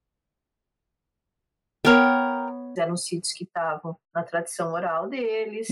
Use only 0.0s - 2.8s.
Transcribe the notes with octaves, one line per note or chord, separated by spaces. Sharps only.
B3 A#4 C#5 G5